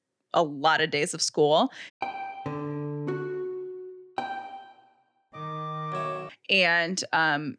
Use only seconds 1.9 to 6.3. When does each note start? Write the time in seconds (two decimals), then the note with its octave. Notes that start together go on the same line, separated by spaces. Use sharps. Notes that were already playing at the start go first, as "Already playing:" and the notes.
2.02 G5
2.46 D3
3.08 F#4
4.18 G5
5.33 D#3 D#5 D6
5.92 B1 E4 C#5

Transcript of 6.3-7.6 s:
and um,